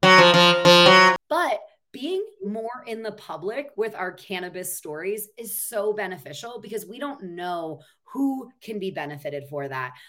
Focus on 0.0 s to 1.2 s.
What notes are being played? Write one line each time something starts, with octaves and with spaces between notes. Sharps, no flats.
F#3
F3
F3
F3
F#3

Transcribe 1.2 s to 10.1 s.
But being mm-hmm. more in the public with our cannabis stories is so beneficial because we don't know who can be benefited for that.